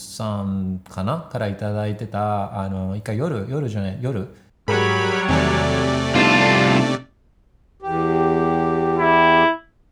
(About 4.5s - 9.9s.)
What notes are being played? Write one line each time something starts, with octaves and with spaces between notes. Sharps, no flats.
G#2 F#3 G3 G#4 A#4 C#5 B5
E2 C3 D#3 A3 D5 G#5
C2 B3 D4 D#4 F4 A5
E2 G4
E4